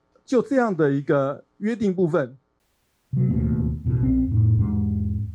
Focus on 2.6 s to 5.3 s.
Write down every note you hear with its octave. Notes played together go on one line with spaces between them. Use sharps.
C3 F#3
D1 D#2 B2 A3
A1 E2 B2
A#1 C4
F2 A2
E2 G#2 G#3